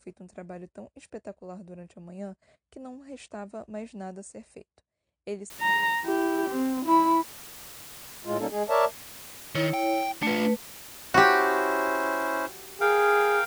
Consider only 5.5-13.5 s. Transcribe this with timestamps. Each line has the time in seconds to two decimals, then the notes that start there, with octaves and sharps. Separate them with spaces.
5.61 A#5
6.04 E4 G4
6.50 C4
6.86 E4 B5
8.25 A2 G#3 F4
8.39 B2 G3 A#3 C#4 D#4 A4
8.51 G#3 G#4
8.69 A#4 C#5 D5 E5 A5
9.55 D#3 E4 C#5
9.74 G5
10.23 A3 D4 F4 B4
11.14 C#4 E4 F#4 G4 C5
12.81 G#4 A#4 F5 G5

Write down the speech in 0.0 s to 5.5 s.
feito um trabalho tão espetacular durante a manhã que não restava mais nada a ser feito. Eles